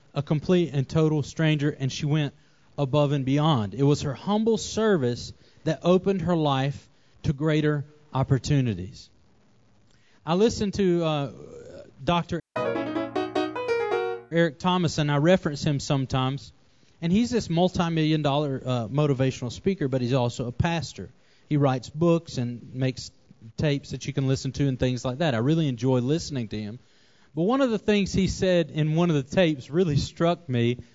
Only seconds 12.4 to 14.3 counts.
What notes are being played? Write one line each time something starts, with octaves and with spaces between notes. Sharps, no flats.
B1 A#2 B4 D#5
A#4 C#5
C#4 E4
D#4
C#4 E4
D#4 F#4
D#4 F#4
B4
A#4
G#4
F#4 A#4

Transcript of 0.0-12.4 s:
a complete and total stranger, and she went above and beyond. It was her humble service that opened her life to greater opportunities. I listen to uh, Dr.